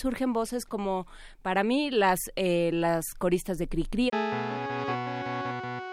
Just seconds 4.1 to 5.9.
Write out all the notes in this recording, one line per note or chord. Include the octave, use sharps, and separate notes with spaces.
A3 G#4
B2
C#4
B2
B2 F#4
C#4
B2
B2
B2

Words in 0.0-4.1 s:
surgen voces como para mí las eh, las coristas de Cricri,